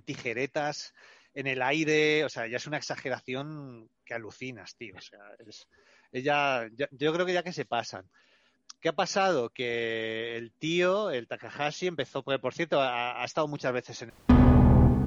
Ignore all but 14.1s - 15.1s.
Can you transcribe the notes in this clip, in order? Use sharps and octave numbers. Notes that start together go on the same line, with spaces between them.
D#1 C2 B3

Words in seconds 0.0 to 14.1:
tijeretas en el aire, o sea, ya es una exageración que alucinas, tío, o sea, es, es ya- ya- yo creo que ya que se pasan. ¿Qué ha pasado? Que el tío, el Takahashi, empezó, porque por cierto, ha, ha estado muchas veces en